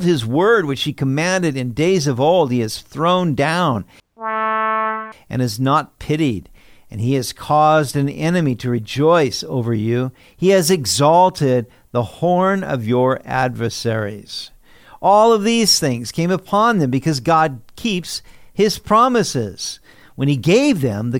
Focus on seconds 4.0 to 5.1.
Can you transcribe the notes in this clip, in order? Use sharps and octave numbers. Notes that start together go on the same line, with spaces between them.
A3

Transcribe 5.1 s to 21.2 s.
and has not pitied and he has caused an enemy to rejoice over you. He has exalted the horn of your adversaries. All of these things came upon them because God keeps his promises. When he gave them the